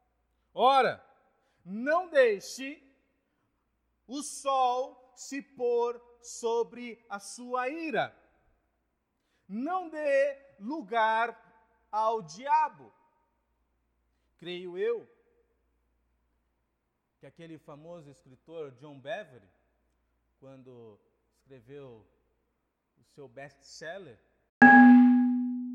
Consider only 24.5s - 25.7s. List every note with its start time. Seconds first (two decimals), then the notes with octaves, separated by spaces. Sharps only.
24.62 B3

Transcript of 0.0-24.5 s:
Ora, não deixe o sol se pôr sobre a sua ira. Não dê lugar ao diabo. Creio eu que aquele famoso escritor John Beverly quando escreveu o seu best-seller,